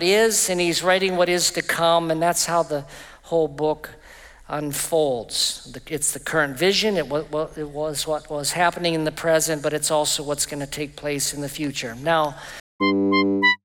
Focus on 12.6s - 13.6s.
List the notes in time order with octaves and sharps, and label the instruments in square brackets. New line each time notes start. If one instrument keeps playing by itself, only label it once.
[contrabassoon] G2 [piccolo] C6
[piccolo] C6
B5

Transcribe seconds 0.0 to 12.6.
is, and he's writing what is to come, and that's how the whole book unfolds. It's the current vision, it was what was happening in the present, but it's also what's going to take place in the future. Now,